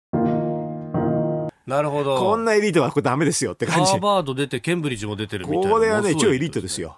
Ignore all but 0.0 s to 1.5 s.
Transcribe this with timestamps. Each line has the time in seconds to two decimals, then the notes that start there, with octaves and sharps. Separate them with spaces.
0.13 D#3 A#3 F4
0.94 D#3 A#3 F4